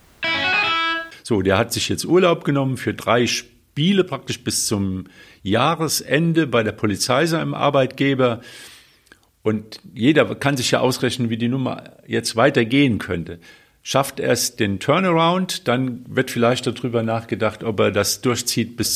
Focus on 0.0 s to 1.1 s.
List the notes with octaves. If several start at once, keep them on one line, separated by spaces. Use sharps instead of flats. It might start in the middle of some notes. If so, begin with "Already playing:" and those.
E4
C#4
F#4
G#4
E4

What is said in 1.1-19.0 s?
So, der hat sich jetzt Urlaub genommen für drei Spiele praktisch bis zum Jahresende bei der Polizei seinem Arbeitgeber. Und jeder kann sich ja ausrechnen, wie die Nummer jetzt weitergehen könnte. Schafft er es den Turnaround, dann wird vielleicht darüber nachgedacht, ob er das durchzieht bis